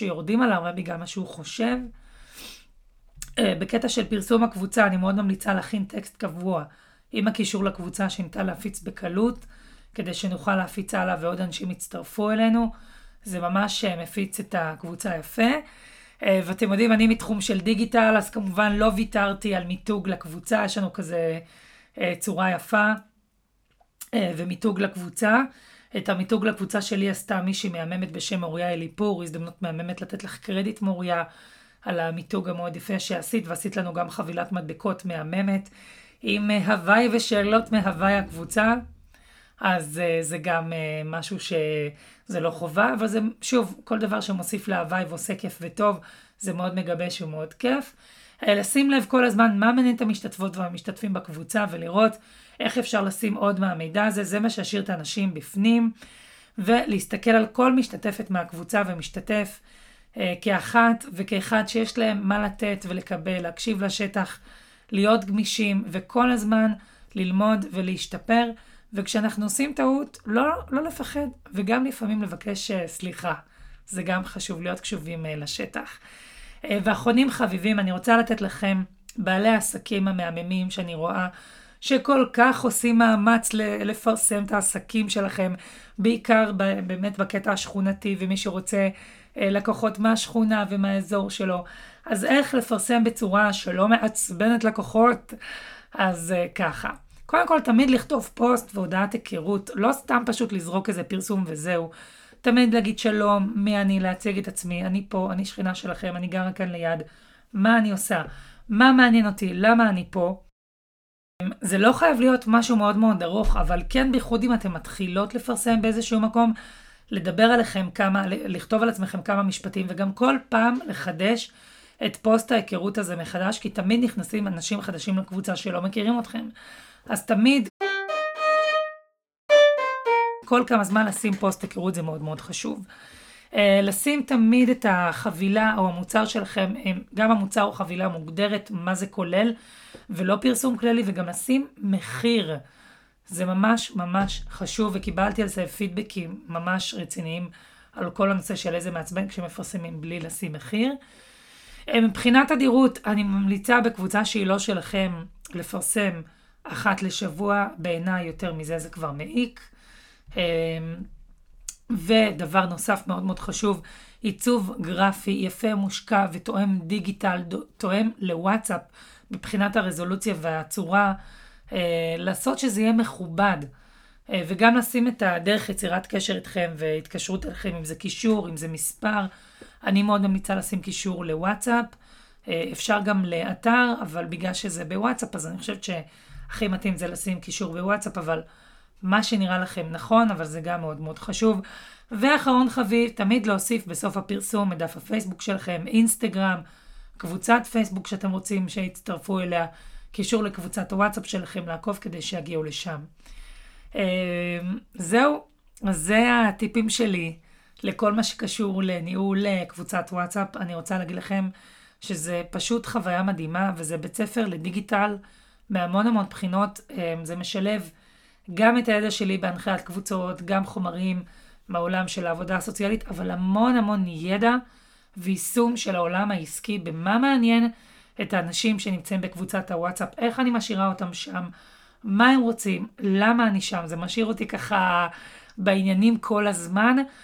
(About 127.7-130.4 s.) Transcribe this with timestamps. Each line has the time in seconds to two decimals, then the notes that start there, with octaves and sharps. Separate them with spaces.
127.81 G4
128.09 D#5
128.37 D#5
129.50 D5
129.78 C5
130.06 A#4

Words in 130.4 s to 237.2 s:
כל כמה זמן לשים פוסט היכרות זה מאוד מאוד חשוב. אה, לשים תמיד את החבילה או המוצר שלכם, גם המוצר או חבילה מוגדרת מה זה כולל, ולא פרסום כללי, וגם לשים מחיר. זה ממש ממש חשוב, וקיבלתי על זה פידבקים ממש רציניים על כל הנושא של איזה מעצבן כשמפרסמים בלי לשים מחיר. אה, מבחינת תדירות, אני ממליצה בקבוצה שהיא לא שלכם לפרסם אחת לשבוע, בעיניי יותר מזה זה כבר מעיק. אה, ודבר נוסף מאוד מאוד חשוב, עיצוב גרפי יפה, מושקע ותואם דיגיטל, תואם לוואטסאפ מבחינת הרזולוציה והצורה, לעשות שזה יהיה מכובד. אה, וגם לשים את הדרך יצירת קשר איתכם והתקשרות אליכם, אם זה קישור, אם זה מספר. אני מאוד ממליצה לשים קישור לוואטסאפ. אה, אפשר גם לאתר, אבל בגלל שזה בוואטסאפ, אז אני חושבת שהכי מתאים זה לשים קישור בוואטסאפ, אבל מה שנראה לכם נכון, אבל זה גם מאוד מאוד חשוב. ואחרון חביב, תמיד להוסיף בסוף הפרסום את דף הפייסבוק שלכם, אינסטגרם, קבוצת פייסבוק שאתם רוצים שיצטרפו אליה, קישור לקבוצת הוואטסאפ שלכם לעקוב כדי שיגיעו לשם. אמ, זהו, אז זה הטיפים שלי לכל מה שקשור לניהול אה, קבוצת וואטסאפ. אני רוצה להגיד לכם שזה פשוט חוויה מדהימה, וזה בית ספר לדיגיטל מהמון המון בחינות. אמ, זה משלב גם את הידע שלי בהנחיית קבוצות, גם חומרים מהעולם של העבודה הסוציאלית, אבל המון המון ידע ויישום של העולם העסקי במה מעניין את האנשים שנמצאים בקבוצת הוואטסאפ, איך אני משאירה אותם שם, מה הם רוצים, למה אני שם, זה משאיר אותי ככה בעניינים כל הזמן,